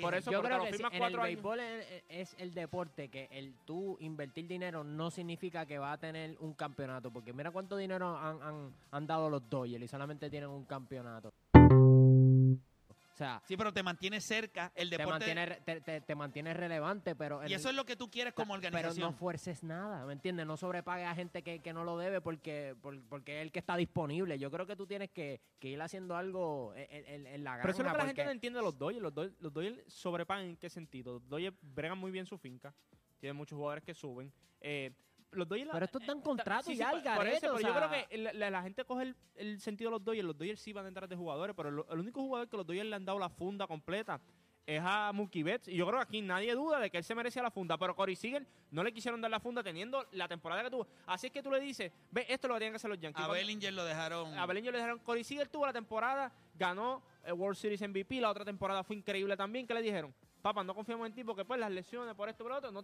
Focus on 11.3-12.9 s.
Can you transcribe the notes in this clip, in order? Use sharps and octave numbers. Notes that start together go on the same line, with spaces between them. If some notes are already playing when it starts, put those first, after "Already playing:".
E2 B2 D4
C3